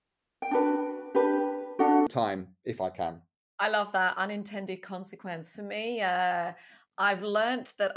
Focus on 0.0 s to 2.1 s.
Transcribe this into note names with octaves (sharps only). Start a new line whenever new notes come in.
G5
D4 F#4 B4
D4 G4 B4
D4 F#4 A4 F#5